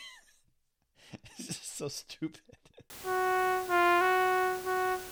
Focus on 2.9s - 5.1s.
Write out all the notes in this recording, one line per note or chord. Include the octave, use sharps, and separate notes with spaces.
F#4
F4
F#4
F#4